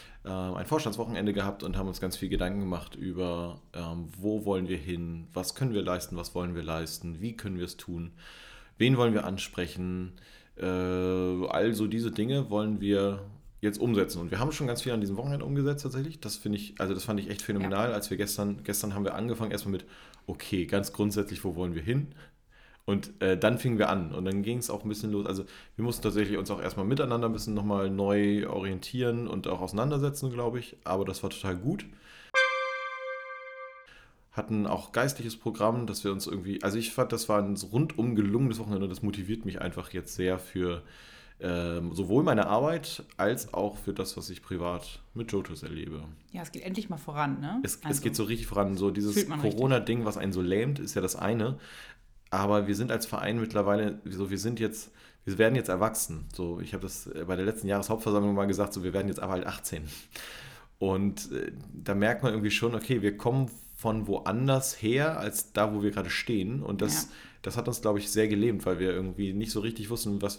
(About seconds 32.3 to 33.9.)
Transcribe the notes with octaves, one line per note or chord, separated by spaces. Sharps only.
C5 D6 G6 C7